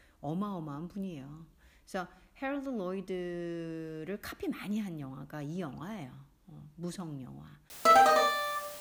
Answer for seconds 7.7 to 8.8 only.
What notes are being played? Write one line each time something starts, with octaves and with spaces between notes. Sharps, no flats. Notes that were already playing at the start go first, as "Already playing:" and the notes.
E5
G5
D#5
D5